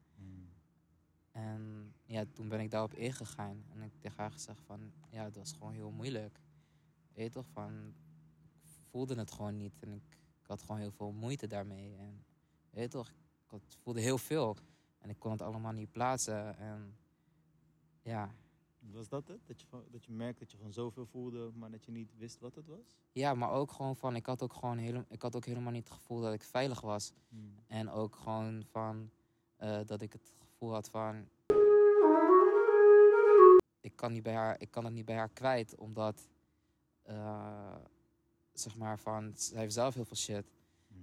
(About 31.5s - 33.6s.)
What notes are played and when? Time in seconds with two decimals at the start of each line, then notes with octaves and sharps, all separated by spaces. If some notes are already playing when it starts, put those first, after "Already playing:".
Already playing: G#4
32.01 D#4
32.13 E4
32.27 F#4
32.40 G#4
32.52 A#4
32.67 G#4
33.11 A#4
33.23 G#4
33.37 F#4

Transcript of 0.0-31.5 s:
Mm. En ja, toen ben ik daarop ingegaan. En ik tegen haar gezegd van, ja, het was gewoon heel moeilijk. Weet je toch, van, ik voelde het gewoon niet. En ik, ik had gewoon heel veel moeite daarmee. En weet je toch, ik had, voelde heel veel. En ik kon het allemaal niet plaatsen. En ja, Was dat het? Dat je, dat je merkte dat je gewoon zoveel voelde, maar dat je niet wist wat het was? ja maar ook gewoon van, ik had ook gewoon hele, ik had ook helemaal niet het gevoel dat ik veilig was. Mm. En ook gewoon van eh, dat ik het gevoel had van